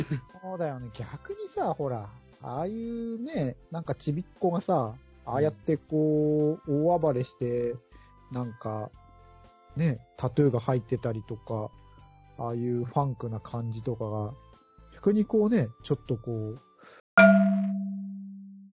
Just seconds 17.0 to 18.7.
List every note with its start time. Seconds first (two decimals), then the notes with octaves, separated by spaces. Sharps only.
17.18 G3 E5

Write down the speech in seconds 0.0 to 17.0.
そうだよね。逆にさ、ほら、ああいうね、なんかちびっこがさ、ああやってこう、大暴れして、なんか、ね、タトゥーが入ってたりとか、ああいうファンクな感じとかが、逆にこうね、ちょっとこう、